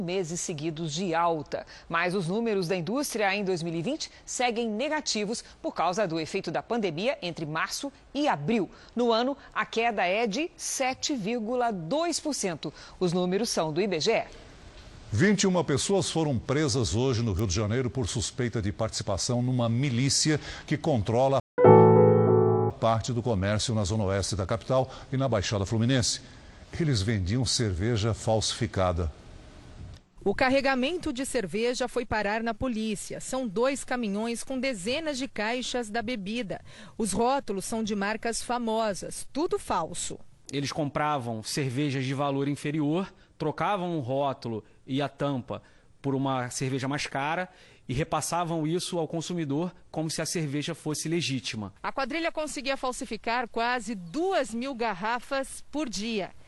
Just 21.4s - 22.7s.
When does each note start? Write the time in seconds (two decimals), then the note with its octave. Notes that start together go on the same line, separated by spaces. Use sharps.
21.58 B4
21.64 A2 E3 A3 F#4 A4
21.96 G#4 B4
22.27 F#4 A4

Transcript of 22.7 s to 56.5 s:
parte do comércio na zona oeste da capital e na Baixada Fluminense. Eles vendiam cerveja falsificada. O carregamento de cerveja foi parar na polícia. São dois caminhões com dezenas de caixas da bebida. Os rótulos são de marcas famosas, tudo falso. Eles compravam cervejas de valor inferior, trocavam o rótulo e a tampa por uma cerveja mais cara e repassavam isso ao consumidor como se a cerveja fosse legítima. A quadrilha conseguia falsificar quase duas mil garrafas por dia.